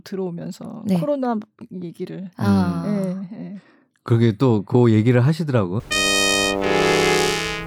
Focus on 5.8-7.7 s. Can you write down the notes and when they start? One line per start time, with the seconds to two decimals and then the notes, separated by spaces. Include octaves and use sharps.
5.92 G2 D#5
6.63 E3 G#3 F#4 G#4 A4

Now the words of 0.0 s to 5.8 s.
들어오면서 네. 코로나 얘기를. 아. 네, 네. 그게 또그 얘기를 하시더라고.